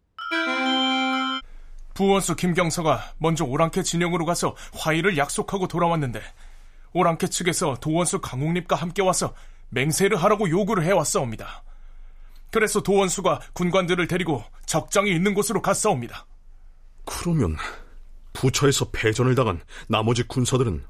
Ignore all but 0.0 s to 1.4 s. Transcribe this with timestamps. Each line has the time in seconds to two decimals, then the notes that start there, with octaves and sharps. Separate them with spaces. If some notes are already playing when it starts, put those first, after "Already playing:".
0.19 E6 F6
0.32 E4 G6 D7
0.47 C4
0.66 G7
1.13 E6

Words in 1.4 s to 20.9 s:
부원수 김경서가 먼저 오랑캐 진영으로 가서 화의를 약속하고 돌아왔는데 오랑캐 측에서 도원수 강웅립과 함께 와서 맹세를 하라고 요구를 해왔사옵니다. 그래서 도원수가 군관들을 데리고 적장이 있는 곳으로 갔사옵니다. 그러면 부처에서 패전을 당한 나머지 군사들은